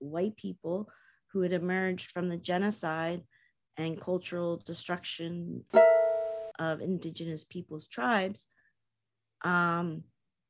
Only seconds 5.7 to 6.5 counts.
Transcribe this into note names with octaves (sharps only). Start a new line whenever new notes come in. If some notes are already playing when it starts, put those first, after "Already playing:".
A4 A#4 E5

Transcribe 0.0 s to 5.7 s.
white people who had emerged from the genocide and cultural destruction